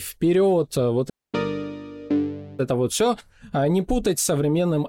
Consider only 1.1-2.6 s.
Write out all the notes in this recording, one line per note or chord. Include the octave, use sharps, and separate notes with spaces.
G1 D3 A#4 D5 D#6
G2 D3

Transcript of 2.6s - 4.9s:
это вот все, а не путать с современным